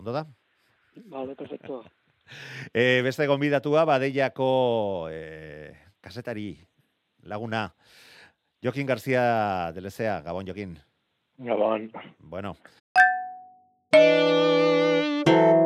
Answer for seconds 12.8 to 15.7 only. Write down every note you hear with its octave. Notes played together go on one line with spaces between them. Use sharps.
F#5 G6 A6
E3 D4 D#5
E3 F#3 A4 C5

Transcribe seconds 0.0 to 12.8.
ondo da? Vale, perfecto. E, beste gonbidatua, badeiako e, kasetari laguna. Jokin Garzia delezea, Gabon Jokin. Gabon. Bueno,